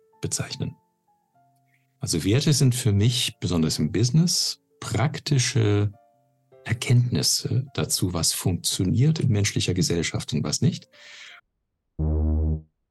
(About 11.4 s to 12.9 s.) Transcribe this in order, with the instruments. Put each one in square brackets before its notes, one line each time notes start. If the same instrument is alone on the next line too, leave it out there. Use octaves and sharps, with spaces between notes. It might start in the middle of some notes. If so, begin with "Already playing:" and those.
[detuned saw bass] D#2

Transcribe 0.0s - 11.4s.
bezeichnen. Also Werte sind für mich, besonders im Business, praktische Erkenntnisse dazu, was funktioniert in menschlicher Gesellschaft und was nicht.